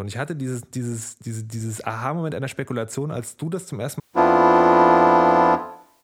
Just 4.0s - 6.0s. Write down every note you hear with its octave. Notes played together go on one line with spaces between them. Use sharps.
F2 F3 B3 D4 E4 F4